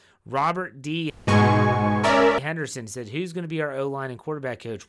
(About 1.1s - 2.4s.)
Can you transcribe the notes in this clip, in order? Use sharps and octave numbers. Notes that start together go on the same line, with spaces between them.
G#2 B2 G#3 G#5 C#6
C#4 A#4 D5 E5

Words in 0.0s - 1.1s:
Robert D.